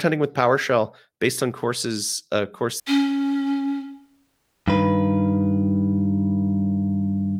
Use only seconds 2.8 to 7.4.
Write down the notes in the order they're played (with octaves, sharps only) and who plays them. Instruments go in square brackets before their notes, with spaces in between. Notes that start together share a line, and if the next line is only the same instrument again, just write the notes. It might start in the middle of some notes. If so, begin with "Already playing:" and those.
[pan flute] C#4
[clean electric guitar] G2 D#3 B4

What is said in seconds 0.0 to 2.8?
hunting with PowerShell based on courses, a course